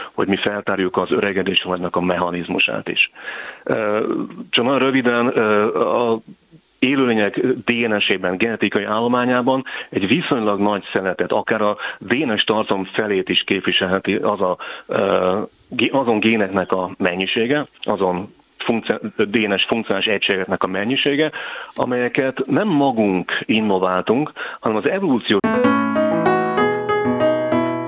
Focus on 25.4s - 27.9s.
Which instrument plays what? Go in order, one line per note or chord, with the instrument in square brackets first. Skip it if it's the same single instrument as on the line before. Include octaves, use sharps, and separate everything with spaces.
[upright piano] A3
B3
A2 C#4
D#4
E3
F#4
B2 G#4
G#4
B2
D#4
B2 E4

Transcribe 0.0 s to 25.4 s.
hogy mi feltárjuk az öregedés vagynak a mechanizmusát is. Csak nagyon röviden a élőlények DNS-ében, genetikai állományában egy viszonylag nagy szeletet, akár a DNS tartalom felét is képviselheti az a azon géneknek a mennyisége, azon DNS funkcionális egységeknek a mennyisége, amelyeket nem magunk innováltunk, hanem az evolúció